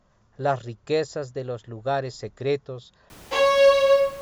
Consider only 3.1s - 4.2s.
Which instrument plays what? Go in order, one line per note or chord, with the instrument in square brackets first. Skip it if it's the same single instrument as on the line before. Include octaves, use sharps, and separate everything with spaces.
[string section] C#5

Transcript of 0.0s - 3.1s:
las riquezas de los lugares secretos,